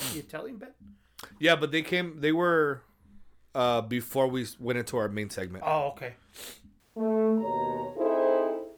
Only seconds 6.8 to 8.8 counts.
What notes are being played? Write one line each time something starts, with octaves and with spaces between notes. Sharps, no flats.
A3
D#2 B2 C#5 A#5
C4 D#4 E4 G#4 A4 C5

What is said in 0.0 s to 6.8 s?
The Italian band. Yeah, but they came. They were uh before we went into our main segment. Oh, okay.